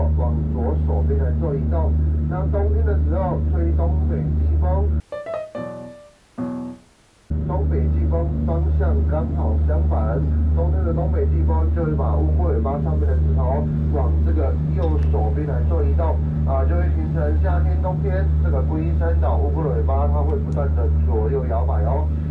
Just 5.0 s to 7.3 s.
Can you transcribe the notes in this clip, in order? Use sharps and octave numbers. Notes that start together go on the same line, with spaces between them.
D5
E5
D#5
E2 B2 F#3 D5
E2 B2 F#3